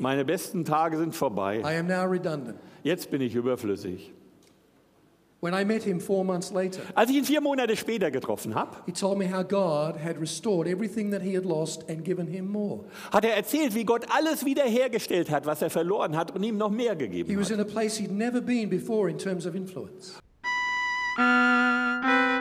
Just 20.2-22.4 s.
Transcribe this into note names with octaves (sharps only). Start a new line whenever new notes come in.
B5
B3 F6
C4 B4